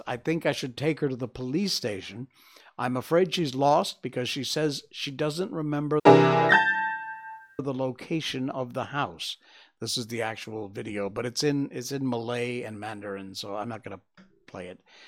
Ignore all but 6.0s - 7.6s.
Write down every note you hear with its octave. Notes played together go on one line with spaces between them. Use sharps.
C3 E3 D4 E4 G#4 A#4
A5 G6 A6 A#6